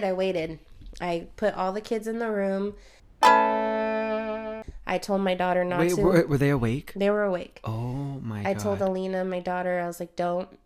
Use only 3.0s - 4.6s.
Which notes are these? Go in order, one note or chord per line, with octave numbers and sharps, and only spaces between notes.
A3 C#4 B4 A5